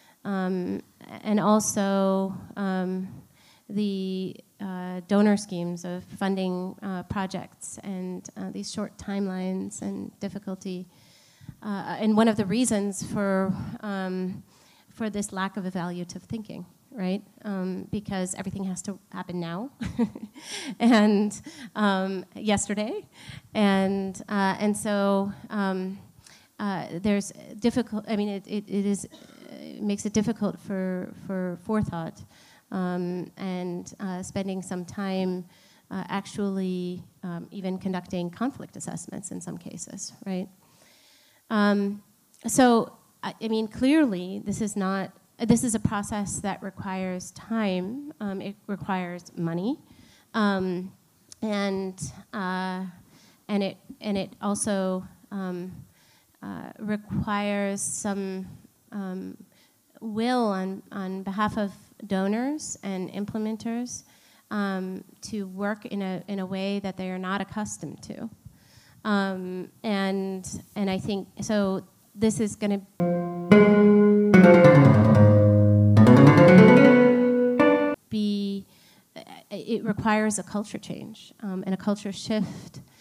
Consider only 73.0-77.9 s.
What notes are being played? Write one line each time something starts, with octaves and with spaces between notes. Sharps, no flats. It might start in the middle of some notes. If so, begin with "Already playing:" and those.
Already playing: F3
G#3
F#3
F3
F3
D3
C#3
A2
G#2
A2
G#2
A2
B2
C#3
D3
F3
F#3
A3
B3
C#4
B3
D4